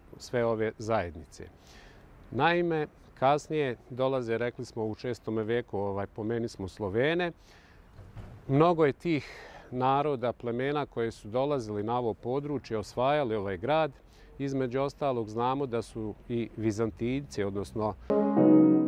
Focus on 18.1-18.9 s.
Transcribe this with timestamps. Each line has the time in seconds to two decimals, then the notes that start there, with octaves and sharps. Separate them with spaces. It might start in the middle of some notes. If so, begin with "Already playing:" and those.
Already playing: G#3 C#4 G#4 D#5
18.36 C#3 F#3 B3 D#4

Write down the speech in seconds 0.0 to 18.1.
sve ove zajednice. Naime, kasnije dolaze, rekli smo u šestome veku, ovaj, pomeni smo Slovene, mnogo je tih naroda, plemena koje su dolazili na ovo područje, osvajali ovaj grad– Između ostalog znamo da su i Vizantijci, odnosno